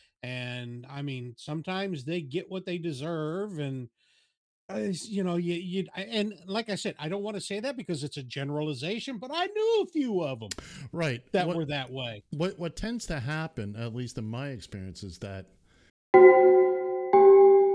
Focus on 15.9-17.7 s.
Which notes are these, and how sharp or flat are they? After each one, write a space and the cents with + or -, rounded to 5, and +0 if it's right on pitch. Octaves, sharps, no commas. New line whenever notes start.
F#4 +0 C5 +0 G5 -25
G4 -5 G5 +45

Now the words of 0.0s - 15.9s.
And I mean, sometimes they get what they deserve. And, uh, you know, you, you, and like I said, I don't want to say that because it's a generalization, but I knew a few of them right. that What- were that way. What what tends to happen, at least in my experience, is that